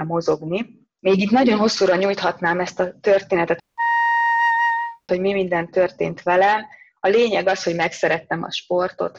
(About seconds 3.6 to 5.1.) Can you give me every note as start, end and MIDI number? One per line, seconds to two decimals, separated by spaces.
3.79 4.91 82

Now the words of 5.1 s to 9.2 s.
hogy mi minden történt velem. A lényeg az, hogy megszerettem a sportot,